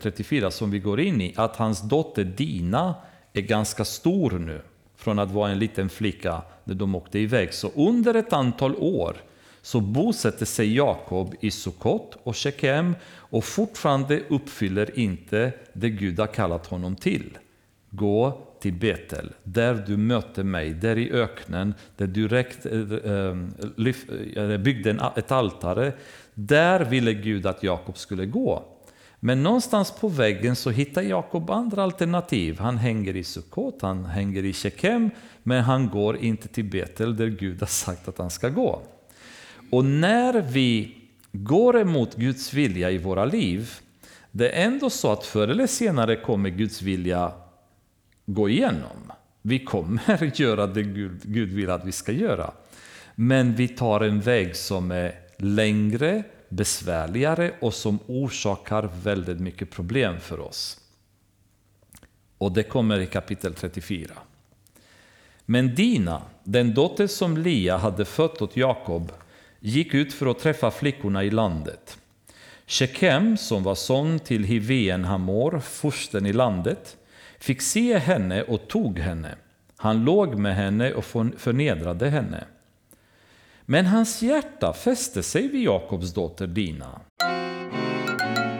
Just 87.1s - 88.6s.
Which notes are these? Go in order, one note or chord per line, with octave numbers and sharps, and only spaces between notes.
F3 C4 F#4 F5 F6
C3 D#3 A3 C4 F#4
F6
A#2 A3 C#4 F#4 F#5 F#6
F5 F6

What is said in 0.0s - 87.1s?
34 som vi går in i, att hans dotter Dina är ganska stor nu, från att vara en liten flicka när de åkte iväg. Så under ett antal år så bosätter sig Jakob i Sukkot och Shekem och fortfarande uppfyller inte det Gud har kallat honom till. Gå till Betel, där du mötte mig, där i öknen, där du räckt, äh, byggde ett altare. Där ville Gud att Jakob skulle gå. Men någonstans på väggen så hittar Jakob andra alternativ. Han hänger i Sukkot, han hänger i Shekem, men han går inte till Betel där Gud har sagt att han ska gå. Och när vi går emot Guds vilja i våra liv, det är ändå så att förr eller senare kommer Guds vilja gå igenom. Vi kommer göra det Gud, Gud vill att vi ska göra. Men vi tar en väg som är längre, besvärligare och som orsakar väldigt mycket problem för oss. Och det kommer i kapitel 34. Men Dina, den dotter som Lia hade fött åt Jakob, gick ut för att träffa flickorna i landet. Shekem, som var son till Hiveen Hamor, fursten i landet, fick se henne och tog henne. Han låg med henne och förnedrade henne. Men hans hjärta fäste sig vid Jakobs dotter Dina.